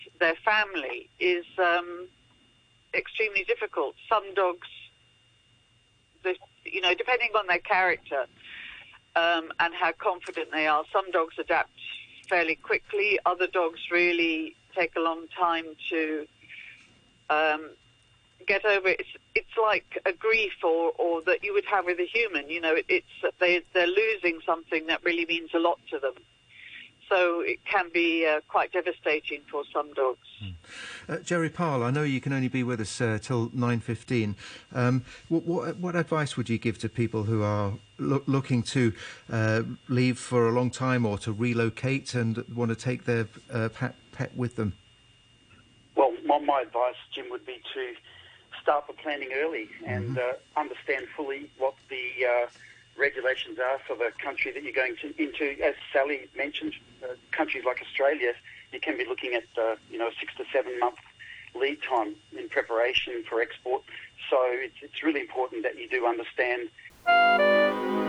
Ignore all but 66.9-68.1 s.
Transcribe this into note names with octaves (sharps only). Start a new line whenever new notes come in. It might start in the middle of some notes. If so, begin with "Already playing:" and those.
G#3 C4 D#4 F#4 B4 F5
D5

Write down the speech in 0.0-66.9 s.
their family is um, extremely difficult. Some dogs, you know, depending on their character um, and how confident they are, some dogs adapt fairly quickly. Other dogs really take a long time to um, get over it. It's, it's like a grief or, or that you would have with a human. You know, it, it's they, they're losing something that really means a lot to them. So it can be uh, quite devastating for some dogs. Uh, Gerry Pahl, I know you can only be with us uh, till nine fifteen. Um, what, what, what advice would you give to people who are loo- looking to uh, leave for a long time or to relocate and want to take their uh, pet, pet with them? Well, my, my advice, Jim, would be to start the planning early and uh, understand fully what the uh, regulations are for the country that you're going to, into. As Sally mentioned, uh, countries like Australia, you can be looking at uh, you know six to seven month lead time in preparation for export. So it's, it's really important that you do understand